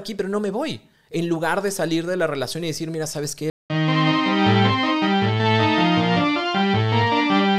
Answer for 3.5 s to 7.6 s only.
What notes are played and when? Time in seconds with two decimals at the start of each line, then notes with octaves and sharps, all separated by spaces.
3.70 D#3
3.88 C4
4.07 D#4
4.26 G3
4.46 A2
4.65 C4
4.83 D#4
5.02 G3
5.22 A2
5.40 A3
5.59 D#4
5.78 F3
5.97 A#2
6.16 D4
6.36 F4
6.54 G3
6.74 A2
6.92 A#3
7.11 D4
7.30 G3